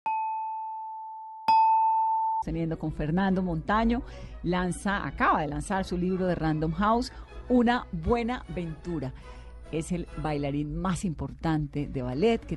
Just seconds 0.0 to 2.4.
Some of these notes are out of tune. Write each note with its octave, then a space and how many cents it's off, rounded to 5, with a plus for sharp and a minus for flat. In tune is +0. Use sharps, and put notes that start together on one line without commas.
A5 +0
A5 +15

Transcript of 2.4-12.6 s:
teniendo con Fernando Montaño. Lanza, acaba de lanzar su libro de Random House, Una buena aventura. Es el bailarín más importante de ballet que